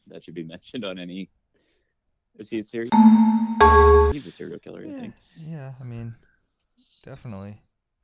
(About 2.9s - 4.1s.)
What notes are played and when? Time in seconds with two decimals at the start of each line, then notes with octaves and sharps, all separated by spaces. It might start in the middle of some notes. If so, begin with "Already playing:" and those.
2.92 A3 A#3
3.60 D2 G#4 A5 C#6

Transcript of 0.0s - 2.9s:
That should be mentioned on any. Is he a serial?